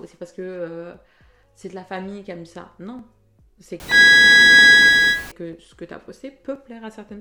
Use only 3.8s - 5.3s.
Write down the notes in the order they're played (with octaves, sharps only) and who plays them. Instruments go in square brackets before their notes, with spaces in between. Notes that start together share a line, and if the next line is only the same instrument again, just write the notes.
[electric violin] G#6 B6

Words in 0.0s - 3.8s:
ou c'est parce que euh, c'est de la famille qui a mis ça. Non, c'est